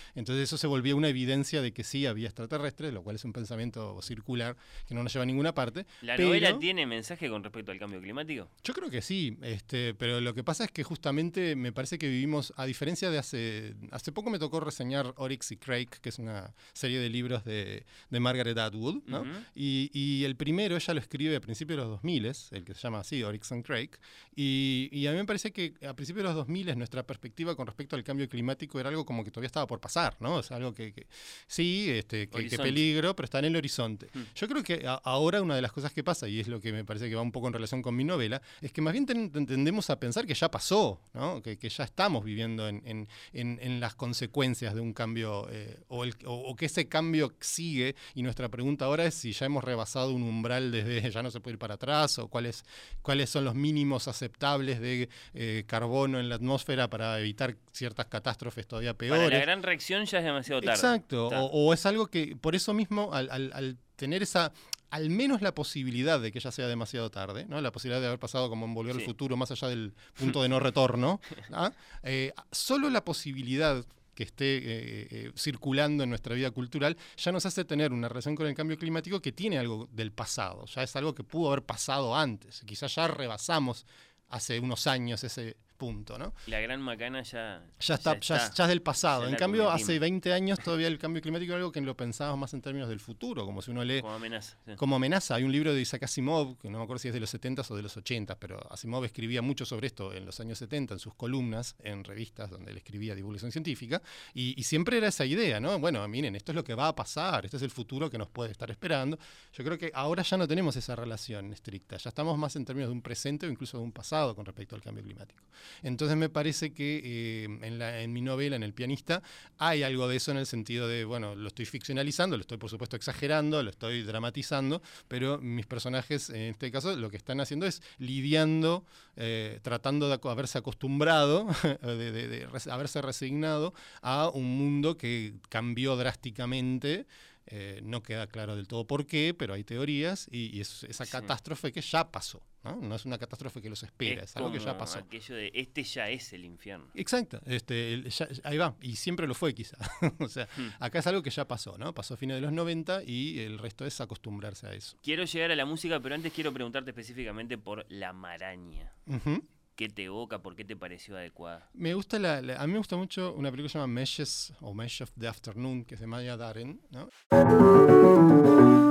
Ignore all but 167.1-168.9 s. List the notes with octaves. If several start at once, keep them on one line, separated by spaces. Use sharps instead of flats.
E2 C#5
E2 A4
F#2 G4
D3
D3 F#4
F#3
E3 E4
D3 D4
C#3 D4
B2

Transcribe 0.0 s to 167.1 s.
Entonces eso se volvía una evidencia de que sí había extraterrestres, lo cual es un pensamiento circular que no nos lleva a ninguna parte. ¿La pero- novela tiene mensaje con respecto al cambio climático? yo creo que sí, este, pero lo que pasa es que justamente me parece que vivimos, a diferencia de hace, hace poco me tocó reseñar Oryx y Craig, que es una serie de libros de, de Margaret Atwood, ¿no? Y, y el primero ella lo escribe a principios de los 2000, el que se llama así, Oryx and Craig, y, y a mí me parece que a principios de los 2000 nuestra perspectiva con respecto al cambio climático era algo como que todavía estaba por pasar, ¿no? Es algo que, que- sí, este, que, peligro, pero está en el horizonte. Mm. Yo creo que a- ahora una de las cosas que pasa, y es lo que me parece que va un poco en relación con mi novela, es que más bien ten- tendemos a pensar que ya pasó, ¿no? que, que ya estamos viviendo en, en- en- en las consecuencias de un cambio, eh, o, el- o- o que ese cambio sigue, y nuestra pregunta ahora es si ya hemos rebasado un umbral desde ya no se puede ir para atrás, o cuáles, cuáles son los mínimos aceptables de eh, carbono en la atmósfera para evitar ciertas catástrofes todavía peores. Para la gran reacción ya es demasiado tarde. Exacto, o, o es algo que por eso mismo, al, al- al tener esa, al menos la posibilidad de que ya sea demasiado tarde, ¿no? la posibilidad de haber pasado como en Volver al Sí. Futuro, más allá del punto de no retorno, ¿ah? Eh, solo la posibilidad que esté eh, eh, circulando en nuestra vida cultural, ya nos hace tener una relación con el cambio climático que tiene algo del pasado, ya es algo que pudo haber pasado antes, quizás ya rebasamos hace unos años ese punto, ¿no? La gran macana ya, Ya está, ya, ya es del pasado. En cambio, hace 20 años todavía el cambio climático era algo que lo pensábamos más en términos del futuro, como si uno lee como amenaza. sí. como amenaza. Hay un libro de Isaac Asimov, que no me acuerdo si es de los 70 o de los 80, pero Asimov escribía mucho sobre esto en los años 70, en sus columnas, en revistas donde él escribía divulgación científica, y, y siempre era esa idea, ¿no? Bueno, miren, esto es lo que va a pasar, este es el futuro que nos puede estar esperando. Yo creo que ahora ya no tenemos esa relación estricta, ya estamos más en términos de un presente o incluso de un pasado con respecto al cambio climático. Entonces me parece que eh, en, la- en mi novela, en El pianista, hay algo de eso en el sentido de, bueno, lo estoy ficcionalizando, lo estoy por supuesto exagerando, lo estoy dramatizando, pero mis personajes en este caso lo que están haciendo es lidiando, eh, tratando de haberse acostumbrado, de, haberse resignado a un mundo que cambió drásticamente. Eh, no queda claro del todo por qué, pero hay teorías y, y es esa Sí. catástrofe que ya pasó. ¿no? no es una catástrofe que los espera, es, algo que ya pasó. Aquello de este ya es el infierno. Exacto, este, el- ya- ahí va, y siempre lo fue quizá. o sea, Hmm. acá es algo que ya pasó, ¿no? Pasó a fines de los 90 y el resto es acostumbrarse a eso. Quiero llegar a la música, pero antes quiero preguntarte específicamente por La Maraña. ¿Qué te evoca? ¿Por qué te pareció adecuada? Me gusta la, la- a mí me gusta mucho una película que se llama Meshes o Mesh of the Afternoon, que es de Maya Daren, ¿no?